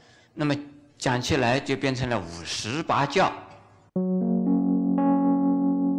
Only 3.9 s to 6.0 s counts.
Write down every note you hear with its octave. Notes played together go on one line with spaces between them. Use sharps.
F#3
A#3
C#4
C#4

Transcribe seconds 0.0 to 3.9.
那么。讲起来就变成了五十八教，